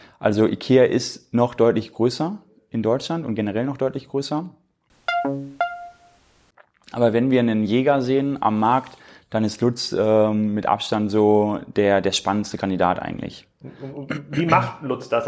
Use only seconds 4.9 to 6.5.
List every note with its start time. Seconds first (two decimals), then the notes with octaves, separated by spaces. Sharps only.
5.08 F5
5.25 C#3
5.61 F5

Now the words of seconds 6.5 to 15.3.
Aber wenn wir einen Jäger sehen am Markt, dann ist Lutz ähm, mit Abstand so der, der spannendste Kandidat eigentlich. Wie macht Lutz das?